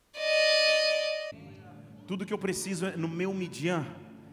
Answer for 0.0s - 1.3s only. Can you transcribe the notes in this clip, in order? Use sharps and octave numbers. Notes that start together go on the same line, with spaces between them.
D5 D#5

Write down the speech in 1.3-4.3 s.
Tudo que eu preciso é no meu Midian.